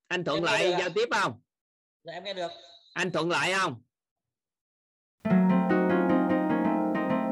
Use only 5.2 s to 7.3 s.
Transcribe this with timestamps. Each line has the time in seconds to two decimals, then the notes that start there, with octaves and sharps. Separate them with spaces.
5.25 A3
5.30 F#3 A#3
5.49 A3 C4
5.69 D#4 F#4
5.89 C#4 F4
6.09 C4 D#4
6.29 C4 D#4
6.49 A#3 C#4
6.64 A3 C4
6.95 C4 D#4
7.10 A3 C4